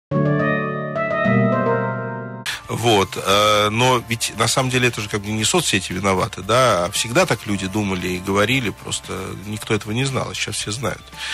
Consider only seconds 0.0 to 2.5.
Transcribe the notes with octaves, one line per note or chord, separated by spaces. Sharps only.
D3 F#3 A3 C#5
D5
D#5
E5
D#5
B2 G3 A#3 E5
C5
A#4